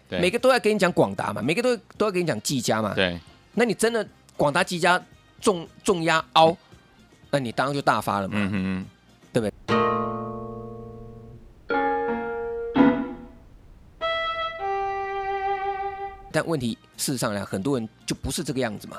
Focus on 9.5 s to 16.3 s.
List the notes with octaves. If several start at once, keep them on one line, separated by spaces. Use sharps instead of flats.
A#2 A3 D#5
C#4 A#4 G#5
A#3
E2 A#2 B3 C#4 D4
E5
G4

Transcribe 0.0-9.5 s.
对每个都在给你讲广达嘛，每个都都要给你讲技嘉嘛。对，那你真的广达技嘉重重压凹，那你当然就大发了嘛，嗯哼，对不对？